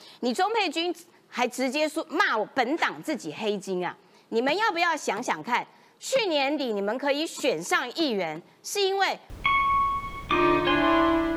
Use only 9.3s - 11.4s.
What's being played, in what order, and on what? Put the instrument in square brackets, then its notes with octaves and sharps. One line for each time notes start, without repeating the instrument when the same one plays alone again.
[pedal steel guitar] C#6
[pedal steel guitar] D3 F4 D6 [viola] D#4
[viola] D4 E4 [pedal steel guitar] C#5 G#5 C6